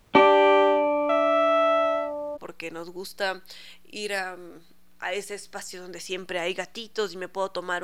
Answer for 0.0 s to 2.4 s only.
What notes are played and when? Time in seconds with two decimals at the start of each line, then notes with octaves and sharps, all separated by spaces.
0.15 D4 G4
1.10 E5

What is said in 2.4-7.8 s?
porque nos gusta ir a, ese espacio donde siempre hay gatitos y me puedo tomar